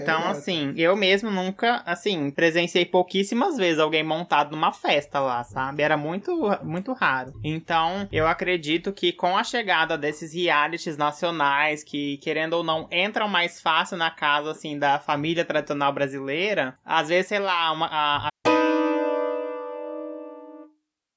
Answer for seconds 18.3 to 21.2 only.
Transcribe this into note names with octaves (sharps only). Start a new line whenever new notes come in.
D4 D#4 B4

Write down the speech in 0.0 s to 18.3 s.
Então, assim, eu mesmo nunca, assim, presenciei pouquíssimas vezes alguém montado numa festa lá, sabe? Era muito, muito raro. Então, eu acredito que com a chegada desses realities nacionais, que, querendo ou não, entram mais fácil na casa, assim, da família tradicional brasileira, às vezes, sei lá, uma- a,